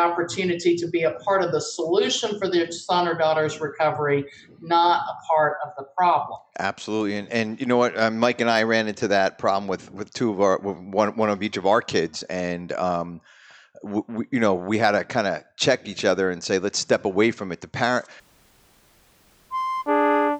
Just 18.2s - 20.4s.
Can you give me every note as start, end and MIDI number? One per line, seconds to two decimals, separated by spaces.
19.51 19.81 84
19.87 20.34 62
19.87 20.27 68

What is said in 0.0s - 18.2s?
opportunity to be a part of the solution for their son or daughter's recovery, not a part of the problem. Absolutely, and and you know what, um, Mike and I ran into that problem with with two of our one one of each of our kids, and um, we, you know we had to kind of check each other and say let's step away from it. The parent